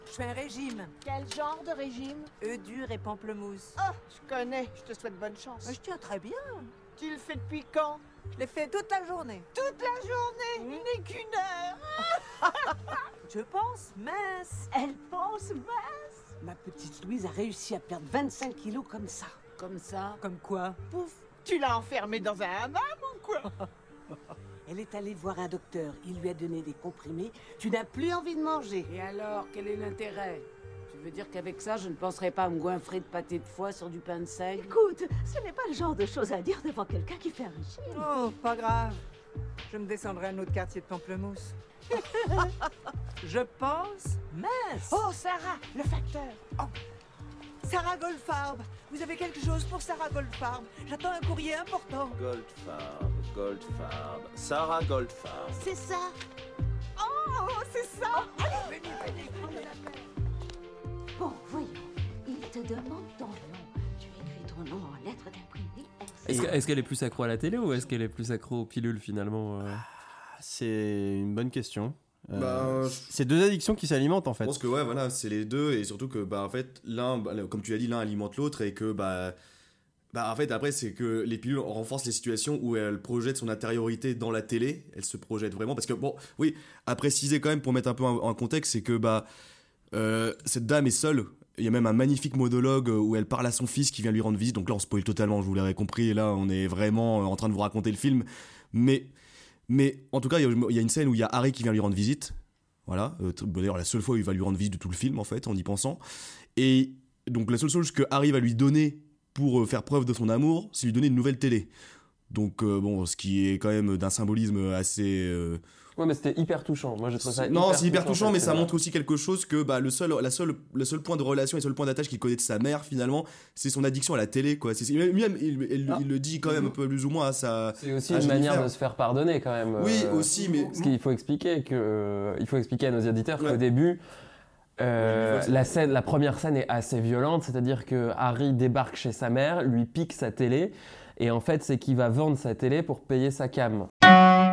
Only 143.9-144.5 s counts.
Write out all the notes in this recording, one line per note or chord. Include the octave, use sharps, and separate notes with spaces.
F#3 F#4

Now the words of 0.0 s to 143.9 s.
Je fais un régime. Quel genre de régime? Œufs durs et pamplemousse. Ah, je connais, je te souhaite bonne chance. Je tiens très bien. Tu le fais depuis quand? Je l'ai fait toute la journée. Toute la journée Il n'est qu'une heure Je pense mince. Elle pense mince. Ma petite Louise a réussi à perdre 25 kilos comme ça. Comme ça. Comme quoi Pouf Tu l'as enfermée dans un hammam ou quoi Elle est allée voir un docteur. Il lui a donné des comprimés. Tu n'as plus envie de manger. Et alors, quel est l'intérêt? Tu veux dire qu'avec ça, je ne penserai pas à me goinfrer de pâté de foie sur du pain de seigle? Écoute, ce n'est pas le genre de choses à dire devant quelqu'un qui fait un régime. Oh, pas grave. Je me descendrai à un autre quartier de pamplemousse. Je pense mince. Oh, Sarah, le facteur. Sarah Goldfarb. Vous avez quelque chose pour Sarah Goldfarb? J'attends un courrier important. Goldfarb, Goldfarb, Sarah Goldfarb. C'est ça. Oh, c'est ça. Allez, venez, venez, prenez la paix. Bon, voyons. Il te demande ton nom. Tu écris ton nom en lettres d'imprimé. Est-ce que- est-ce qu'elle est plus accro à la télé ou est-ce qu'elle est plus accro aux pilules finalement euh C'est une bonne question. Euh, Bah, c'est deux addictions qui s'alimentent en fait. Je pense que ouais, voilà, c'est les deux et surtout que bah en fait l'un, bah, comme tu l'as dit, l'un alimente l'autre et que bah bah en fait après c'est que les pilules renforcent les situations où elle projette son intériorité dans la télé, elle se projette vraiment parce que bon, oui, à préciser quand même pour mettre un peu en, en contexte, c'est que bah euh, cette dame est seule. Il y a même un magnifique monologue où elle parle à son fils qui vient lui rendre visite. Donc là, on spoil totalement, je vous l'avais compris. Là, on est vraiment en train de vous raconter le film. Mais, mais en tout cas, il y y a une scène où il y a Harry qui vient lui rendre visite. Voilà. Euh, D'ailleurs, la seule fois où il va lui rendre visite de tout le film, en fait, en y pensant. Et donc, la seule chose que Harry va lui donner pour euh, faire preuve de son amour, c'est lui donner une nouvelle télé. Donc, euh, bon, ce qui est quand même d'un symbolisme assez. euh, Ouais, mais c'était hyper touchant. Moi, j'ai trouvé ça non, c'est hyper touchant, mais ça montre aussi quelque chose que bah, le seul, la seule, le seul point de relation et le seul point d'attache qu'il connaît de sa mère finalement, c'est son addiction à la télé, quoi. C'est même, même, il, le dit quand même un peu plus ou moins à sa. Ah. C'est aussi une manière de se faire pardonner quand même. Oui, euh, aussi, mais Parce qu'il faut expliquer que, il faut expliquer à nos auditeurs qu'au début, euh, la scène, la première scène est assez violente, c'est-à-dire que Harry débarque chez sa mère, lui pique sa télé, et en fait, c'est qu'il va vendre sa télé pour payer sa cam.